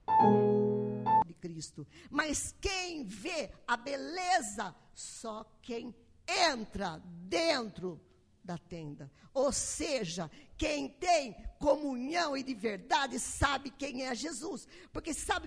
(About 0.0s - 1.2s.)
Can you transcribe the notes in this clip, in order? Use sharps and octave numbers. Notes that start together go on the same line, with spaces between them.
A5
B2 G#3 G#5
A5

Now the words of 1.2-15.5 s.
de Cristo. Mas quem vê a beleza? Só quem entra dentro da tenda. Ou seja, quem tem comunhão e de verdade sabe quem é Jesus. Porque sabe